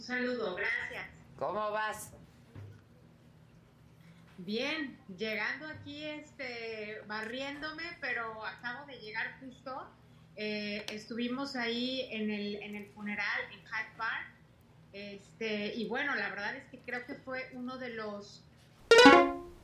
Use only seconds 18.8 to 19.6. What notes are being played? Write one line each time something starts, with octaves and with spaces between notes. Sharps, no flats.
A#4
B4
C#4
F4